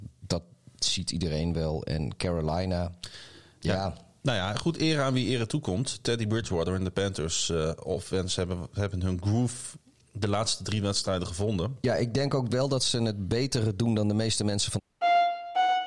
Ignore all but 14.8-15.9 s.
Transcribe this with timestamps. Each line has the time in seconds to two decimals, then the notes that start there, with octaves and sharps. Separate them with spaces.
15.02 F5
15.56 F#5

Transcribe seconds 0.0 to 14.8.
dat ziet iedereen wel. En Carolina, ja, Nou ja, goed ere aan wie ere toekomt. Teddy Bridgewater en de Panthers eh offense hebben, hebben hun groove de laatste drie wedstrijden gevonden. Ja, ik denk ook wel dat ze het beter doen dan de meeste mensen van